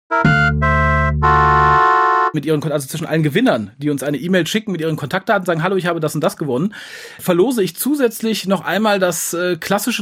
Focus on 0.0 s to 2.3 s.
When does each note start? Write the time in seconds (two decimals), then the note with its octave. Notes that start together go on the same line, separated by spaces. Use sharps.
0.11 E4 A#4
0.25 D2 F5 F6 F#6
0.62 C5 E5
1.22 F4 F#4 A4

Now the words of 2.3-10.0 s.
mit ihren, also zwischen allen Gewinnern, die uns eine E-Mail schicken mit ihren Kontaktdaten, sagen, hallo, ich habe das und das gewonnen, verlose ich zusätzlich noch einmal das äh, klassische